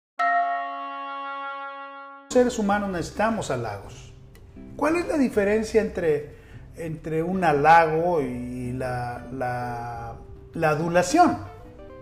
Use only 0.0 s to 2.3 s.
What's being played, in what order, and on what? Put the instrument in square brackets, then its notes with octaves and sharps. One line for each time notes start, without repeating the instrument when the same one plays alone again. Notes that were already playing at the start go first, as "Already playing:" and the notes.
[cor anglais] C#4 [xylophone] F5 E6 A#6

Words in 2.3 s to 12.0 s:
seres humanos necesitamos halagos. ¿Cuál es la diferencia entre, entre un halago y la, la, adulación?